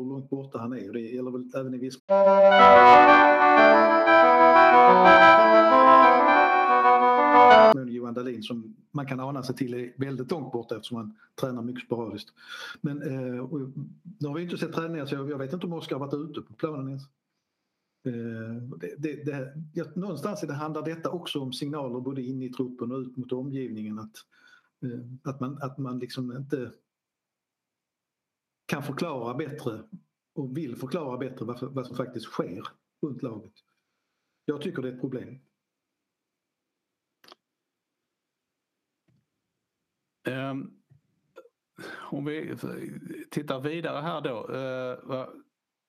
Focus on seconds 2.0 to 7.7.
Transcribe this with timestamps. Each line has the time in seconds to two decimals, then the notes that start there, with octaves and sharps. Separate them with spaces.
2.10 G3
2.25 G3
2.43 G3
2.51 F#5
2.59 B3 E5
2.75 F#4
2.91 D4
3.07 D4 G5
3.24 F#4
3.40 D4
3.56 A3 G5
3.73 E4
3.90 E4
4.06 E4 G5
4.22 B3
4.39 E4
4.55 F#4 G5
4.72 B3
4.87 F#3
5.04 E4 G5
5.21 E4
5.38 A3
5.53 E4
5.70 C4
5.86 E4
6.02 B3 G5
6.19 D4
6.27 G5
6.35 F#4
6.51 F#4
6.69 B3
6.84 B3
7.00 B3
7.17 D4
7.33 B3
7.50 A3 F#5